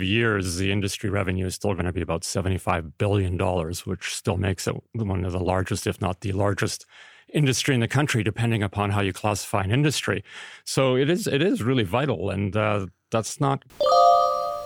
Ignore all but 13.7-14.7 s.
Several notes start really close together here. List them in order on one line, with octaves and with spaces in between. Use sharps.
D5 C5 D6 D#6 F5